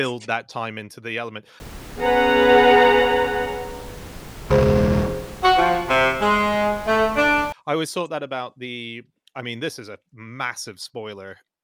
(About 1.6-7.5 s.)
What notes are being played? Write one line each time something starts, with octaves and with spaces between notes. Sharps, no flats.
B3 C#4 G#4 B4 F#5 A#5
E1 C#2 G#4 C5
F#4
F3
C3
G#3
A3
D4